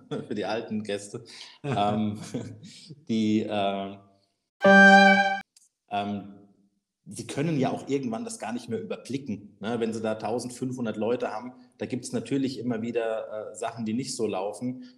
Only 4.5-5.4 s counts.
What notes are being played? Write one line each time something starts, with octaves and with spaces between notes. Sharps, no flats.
G3 D5 G5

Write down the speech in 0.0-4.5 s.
für die alten Gäste. ähm, die äh,